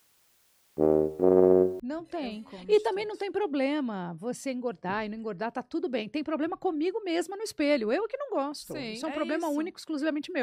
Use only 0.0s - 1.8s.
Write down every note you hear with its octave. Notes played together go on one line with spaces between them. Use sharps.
D#2
F#2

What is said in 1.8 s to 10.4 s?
Não tem. E também não tem problema você engordar e não engordar, tá tudo bem. Tem problema comigo mesma no espelho. Eu que não gosto. Sim, isso é um é problema isso. único, exclusivamente meu.